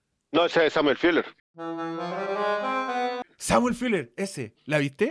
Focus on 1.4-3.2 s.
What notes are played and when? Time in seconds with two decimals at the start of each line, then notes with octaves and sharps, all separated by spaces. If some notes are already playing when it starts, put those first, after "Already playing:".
1.57 E3
1.76 E3
1.96 F3
2.12 F#3
2.16 G3
2.27 G3
2.36 G#3
2.63 C4
2.88 B3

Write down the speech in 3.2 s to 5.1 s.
Samuel Fuller, ese, ¿la viste?